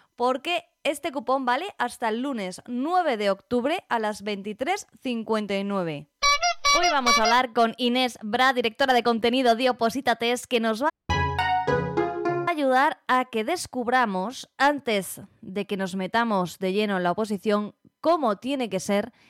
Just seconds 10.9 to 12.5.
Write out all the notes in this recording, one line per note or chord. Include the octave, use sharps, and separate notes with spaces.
F2 C#3 G#5 B5
F#5 A#5
F2 C#3 G#4 B4
F4 G#4
C#3 F4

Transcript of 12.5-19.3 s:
a ayudar a que descubramos, antes de que nos metamos de lleno en la oposición, cómo tiene que ser